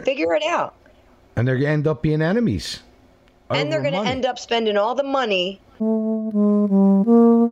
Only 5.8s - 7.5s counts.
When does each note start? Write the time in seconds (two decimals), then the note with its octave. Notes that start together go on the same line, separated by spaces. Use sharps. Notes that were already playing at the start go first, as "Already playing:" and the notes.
Already playing: A3
6.32 G#3
6.69 G3
7.05 A#3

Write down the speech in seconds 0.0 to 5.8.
Figure it out. And they're going to end up being enemies. and they're going to end up spending all the money